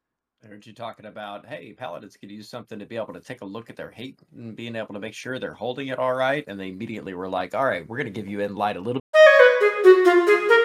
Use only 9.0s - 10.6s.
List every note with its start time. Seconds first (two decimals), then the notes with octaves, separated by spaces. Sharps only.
9.14 D#5
9.27 C#5
9.40 B4
9.61 G#4
9.84 F#4
10.05 F4
10.27 G#4
10.49 A#4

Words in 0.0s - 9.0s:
I heard you talking about, hey, paladins could use something to be able to take a look at their hate and being able to make sure they're holding it all right. And they immediately were like, all right, we're going to give you Enlight a little